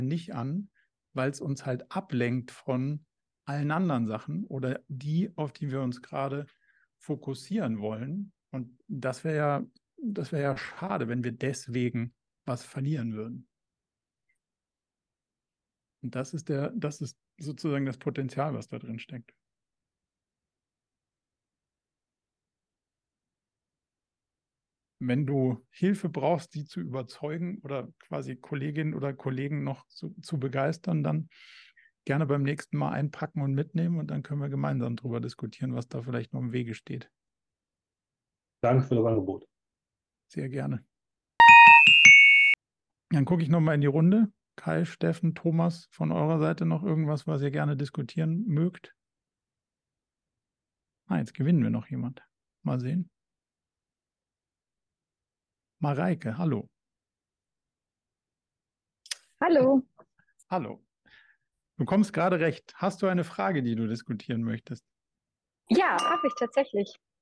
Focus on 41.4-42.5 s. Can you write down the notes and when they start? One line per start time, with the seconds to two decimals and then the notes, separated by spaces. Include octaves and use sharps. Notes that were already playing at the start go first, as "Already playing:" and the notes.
Already playing: A#5
41.48 D#7
41.67 E7
41.87 F7
42.05 C#7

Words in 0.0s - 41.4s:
nicht an? weil es uns halt ablenkt von allen anderen Sachen oder die, auf die wir uns gerade fokussieren wollen. Und das wäre ja, das wäre ja schade, wenn wir deswegen was verlieren würden. Und das ist der, das ist sozusagen das Potenzial, was da drin steckt. wenn du Hilfe brauchst, die zu überzeugen oder quasi Kolleginnen oder Kollegen noch zu, zu begeistern, dann gerne beim nächsten Mal einpacken und mitnehmen und dann können wir gemeinsam darüber diskutieren, was da vielleicht noch im Wege steht. Danke für das Angebot. Sehr gerne.